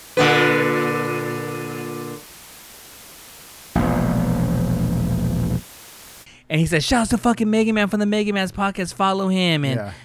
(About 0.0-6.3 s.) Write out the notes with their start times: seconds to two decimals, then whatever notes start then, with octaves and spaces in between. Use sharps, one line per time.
0.17 A#2 D3 B4
3.75 E1 A#1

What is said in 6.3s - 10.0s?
And he said, "Shouts to fucking Mega Man from the Mega Man's podcast. Follow him." And Yeah.